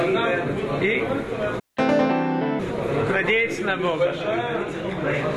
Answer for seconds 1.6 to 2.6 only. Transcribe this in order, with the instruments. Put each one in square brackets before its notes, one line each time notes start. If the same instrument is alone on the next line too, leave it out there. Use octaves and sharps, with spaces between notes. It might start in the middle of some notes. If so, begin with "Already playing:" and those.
[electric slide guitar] C3 E3 A3 [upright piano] C4
[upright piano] D4
C4
[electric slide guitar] E3 G3 D4 F#4
D3 A3 E4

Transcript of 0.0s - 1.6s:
и